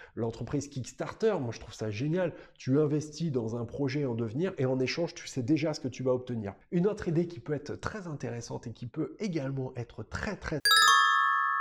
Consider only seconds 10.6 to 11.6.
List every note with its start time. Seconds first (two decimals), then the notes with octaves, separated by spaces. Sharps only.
10.65 G#6
10.71 E6
10.76 A6
10.82 D#6
10.88 C#6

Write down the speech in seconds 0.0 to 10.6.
l'entreprise Kickstarter. Moi, je trouve ça génial. Tu investis dans un projet en devenir et en échange, tu sais déjà ce que tu vas obtenir. Une autre idée qui peut être très intéressante et qui peut également être très très